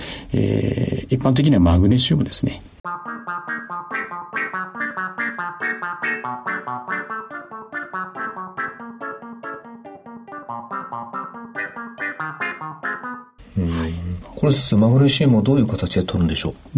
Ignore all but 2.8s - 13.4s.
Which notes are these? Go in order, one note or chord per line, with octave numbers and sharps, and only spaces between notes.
F3
A#3 D#4
F3
A#3 D#4
F3
A3 C4 D#4 G4
F3
A3 C4 D#4 G4
F#3
A#3
D4
F#3
A#3 D4
F3
A#3 D#4 F#4 A4
F3
A#3 D#4 F#4 A4
B2
F#3 A3 D4
B2
F#3 A3 D4
A3
D4 F4
A3
D4 F4
F#3
A3 C4 E4 G4
F#3
A3 C4 E4 G4
A#3
C#4 E4 A4 C#5
A#3
C#4 E4 A4 C#5
A#3
D4 G4
A#3
D4 G4
A#2
G3 C4
A#2
G3 C4
A#3
D4 G4 B4 D#5
A#3
D4 G4 B4 D#5
D#3
G#3 C4 F4
D#3
G#3 C4 F4
B3